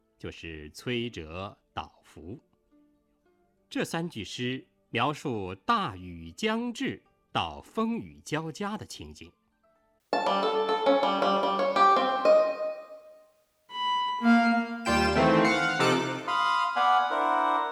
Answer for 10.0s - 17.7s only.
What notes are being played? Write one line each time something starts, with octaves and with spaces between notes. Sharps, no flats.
A5
G3
A4
A4
C#4
G3
G3
G3
C#5
G4
C4
D#5
B5
A#3 F5
D#2 G3 F4 G5 E7
D#3 E3 A3 C4
F5 F#5
C3 F3 D#4 A4 D6 F#6
F5 B5 C6 D#6 F6
B3 D5 F5 F#5 G#5 B5
D4 E4 A#4 C5 F#5